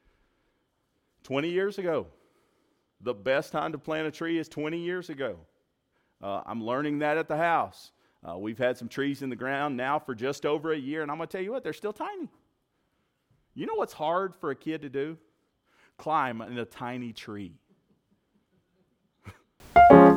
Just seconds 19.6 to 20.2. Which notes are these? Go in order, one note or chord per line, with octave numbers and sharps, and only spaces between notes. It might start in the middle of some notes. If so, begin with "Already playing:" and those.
F5
F3 G#3 C#4